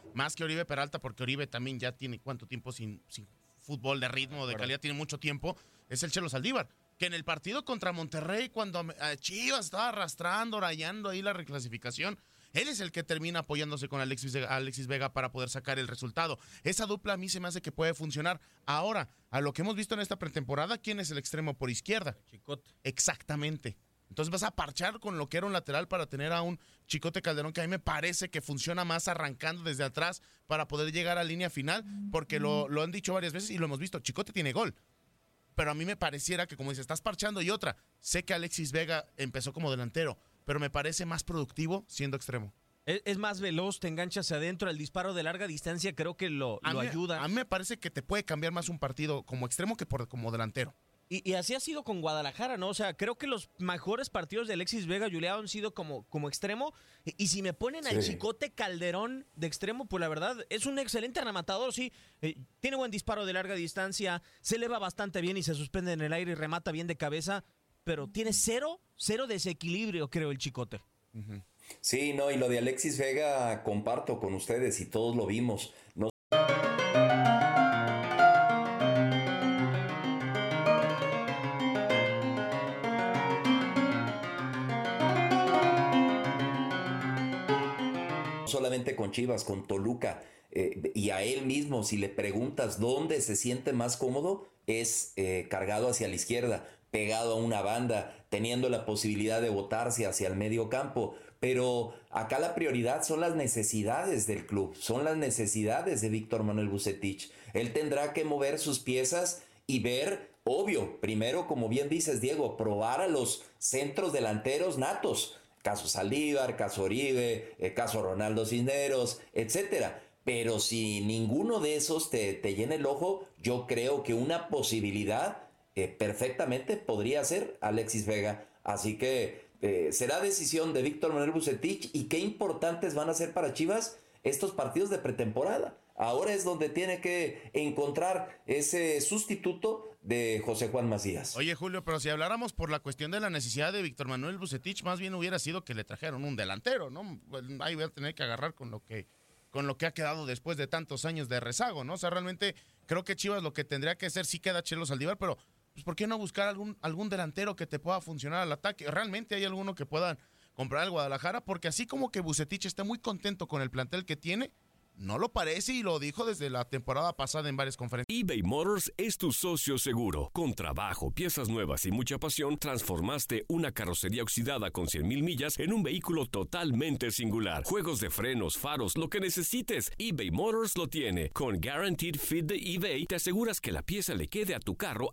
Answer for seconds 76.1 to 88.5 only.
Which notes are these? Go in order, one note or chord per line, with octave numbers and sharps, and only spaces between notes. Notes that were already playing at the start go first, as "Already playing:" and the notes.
D#3 D#5
D#3 C#5
A#3 C#5
F#3 C5
C3 D#5
C3 F#5
A#3 F5
D#3 F#5
C4 F5
A#2
G#3
F3
F#5
D#3 F5
D#3
A#3
F#3
C3 D#5
C3
C4
F#3
C4
C3
F#3
D#3
C4
C3
G#3
D#3
A#3 D#5
D#3 C#5
C5
D#3 C#5
A#3
C#3 C5
C#3
C4
G#3
A#2 C5
A#2
C4
G#3
C#3
C#3
A#3
F#3
C#3 A#4
C#3
A#3 C4
F#3
C4 C#4
A#2
G#3
F3
C3
C3
A#3
F#3
C3 D#4
F#4
C3 F4
C4 F#4
F3 F#4
D#4
C#3 F4
C#3
C4
G#3
C#3
C#3
C4
F#3
C3
C3
C4
F#3
C#3 G#4
C#3
C4
F3
D#3
D#3